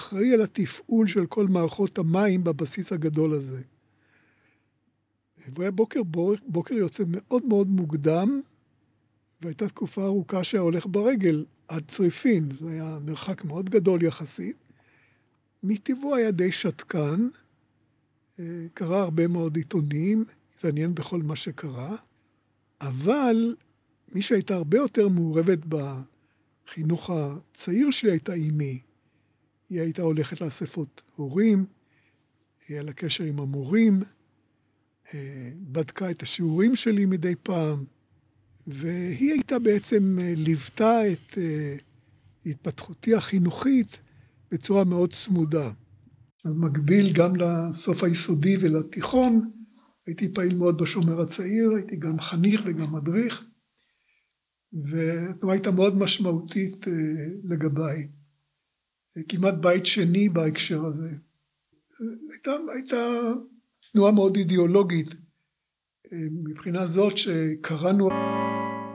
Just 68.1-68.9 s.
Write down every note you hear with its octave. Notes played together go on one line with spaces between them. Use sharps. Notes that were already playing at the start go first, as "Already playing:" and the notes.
Already playing: A2 G3 C#4
B5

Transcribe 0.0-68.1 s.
אחראי על התפעול של כל מערכות המים בבסיס הגדול הזה. והוא היה בוקר, בוקר יוצא מאוד מאוד מוקדם, והייתה תקופה ארוכה שהיה הולך ברגל עד צריפין, זה היה מרחק מאוד גדול יחסית. מטבעו היה די שתקן, אה, קרא הרבה מאוד עיתונים, התעניין בכל מה שקרה, אבל מי שהייתה הרבה יותר מעורבת בחינוך הצעיר שלי הייתה אימי. היא הייתה הולכת לאספות הורים, היא על הקשר עם המורים, בדקה את השיעורים שלי מדי פעם, והיא הייתה בעצם, אה, ליוותה את התפתחותי החינוכית בצורה מאוד צמודה. במקביל גם לסוף היסודי ולתיכון, הייתי פעיל מאוד בשומר הצעיר, הייתי גם חניך וגם מדריך, והתנועה הייתה מאוד משמעותית אה, לגביי. כמעט בית שני בהקשר הזה. הייתה, הייתה תנועה מאוד אידיאולוגית, אה, מבחינה זאת שקראנו